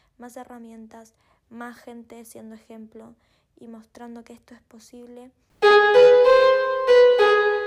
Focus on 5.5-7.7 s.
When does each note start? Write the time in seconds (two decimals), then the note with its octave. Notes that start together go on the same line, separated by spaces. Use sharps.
5.63 G#4
5.94 B4
6.25 C5
6.88 B4
7.19 G#4